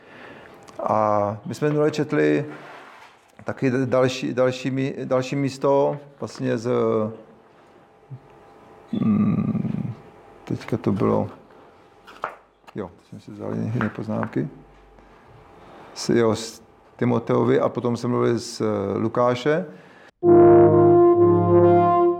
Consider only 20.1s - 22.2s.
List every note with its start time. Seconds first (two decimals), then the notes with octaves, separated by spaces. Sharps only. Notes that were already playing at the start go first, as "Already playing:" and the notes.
20.24 G#2 D#3 F4
20.69 F4
21.14 G#2 F3 F4
21.61 F4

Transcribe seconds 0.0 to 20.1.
A my jsme minule četli taky další, další, další místo, vlastně z... Hmm, teďka to bylo... Jo, jsem si vzal jiné poznámky. S, jo, s Timoteovi a potom jsem mluvil s Lukáše.